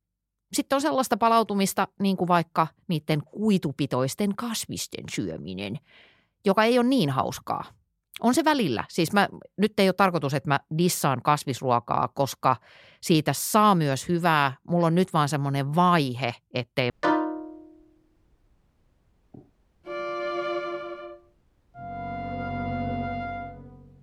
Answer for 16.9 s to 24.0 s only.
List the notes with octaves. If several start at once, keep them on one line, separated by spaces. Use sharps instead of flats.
D#4 F4 B4 D5
F4 D5
F#1 B3 F5